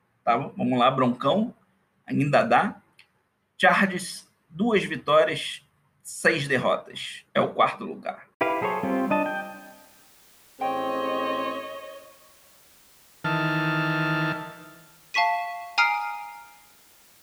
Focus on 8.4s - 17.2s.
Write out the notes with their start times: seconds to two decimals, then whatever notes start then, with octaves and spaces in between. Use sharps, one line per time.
8.41 E4 G4 B4 F5
8.61 F#3 G#4 A4 C5 C#5
8.83 G3 C4 F4
9.10 D4 D#5 A5
9.26 G5
10.61 A1 C4 G#4 C#5 D#5 G5
13.24 D#3 E3 A5 F6
15.14 F5 A5 C#6 B6 D#7
15.78 G#5 A#5 D#6 F6 C7 D7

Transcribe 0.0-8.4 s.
Tá? Vamos lá, Broncão, ainda dá. Chargers, duas vitórias, seis derrotas. É o quarto lugar.